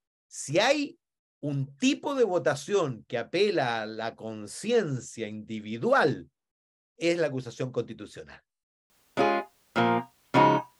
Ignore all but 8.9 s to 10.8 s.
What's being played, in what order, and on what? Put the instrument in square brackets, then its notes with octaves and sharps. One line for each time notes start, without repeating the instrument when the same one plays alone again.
[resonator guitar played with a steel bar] G#3 C#4 F4 G#4
A#2 F3 A#3
C#3 F3 G#3 D#4 F#4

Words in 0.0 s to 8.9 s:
si hay un tipo de votación que apela a la conciencia individual, es la acusación constitucional.